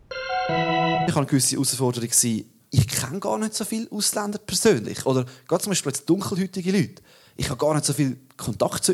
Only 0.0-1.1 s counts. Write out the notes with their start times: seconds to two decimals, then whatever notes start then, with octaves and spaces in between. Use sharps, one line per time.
0.11 C5 F6
0.29 F#5
0.49 E3 E5 B5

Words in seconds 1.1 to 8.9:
ich eine gewisse Herausforderung sein, ich kenne gar nicht so viele Ausländer persönlich. Oder gerade zum Beispiel jetzt dunkelhäutige Leute. Ich habe gar nicht so viel Kontakt zu